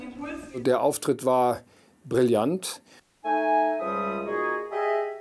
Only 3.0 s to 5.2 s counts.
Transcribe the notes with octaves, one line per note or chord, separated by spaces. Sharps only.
A3 D#4 G#5
C#2 F3 G3 G#3 E5 D#6
A#2 D#4 F#4 G#4
G4 G#4 D#5 E5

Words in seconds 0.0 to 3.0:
Der Auftritt war brillant.